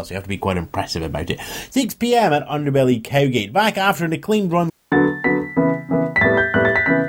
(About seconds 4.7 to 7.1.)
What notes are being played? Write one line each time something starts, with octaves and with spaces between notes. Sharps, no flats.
D3 F#3 B3 A6
D3 F#3 B3 B6
C#3 E3 B3
C#3 E3 B3
B6
A2 G3 B3 A6
G6
A2 G3 B3 F#6
A6
B6
C#3 E3 B3 B6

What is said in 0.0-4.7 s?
so you have to be quite impressive about it. 6pm at Underbelly Cowgate. Back after an acclaimed run